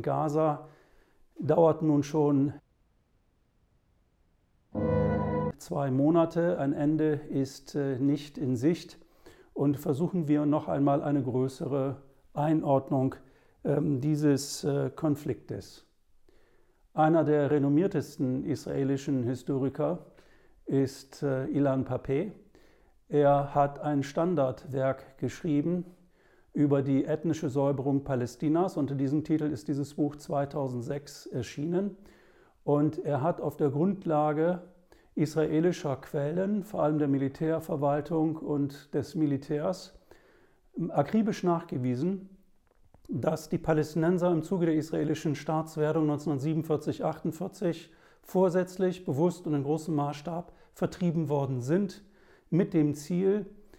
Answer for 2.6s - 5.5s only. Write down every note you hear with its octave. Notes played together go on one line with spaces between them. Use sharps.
D#2 G#2 B4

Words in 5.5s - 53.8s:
zwei Monate, ein Ende ist äh, nicht in Sicht und versuchen wir noch einmal eine größere Einordnung ähm, dieses äh, Konfliktes. Einer der renommiertesten israelischen Historiker ist äh, Ilan Pape. Er hat ein Standardwerk geschrieben über die ethnische Säuberung Palästinas. Unter diesem Titel ist dieses Buch 2006 erschienen. Und er hat auf der Grundlage israelischer Quellen, vor allem der Militärverwaltung und des Militärs, akribisch nachgewiesen, dass die Palästinenser im Zuge der israelischen Staatswerdung 1947-48 vorsätzlich, bewusst und in großem Maßstab vertrieben worden sind, mit dem Ziel,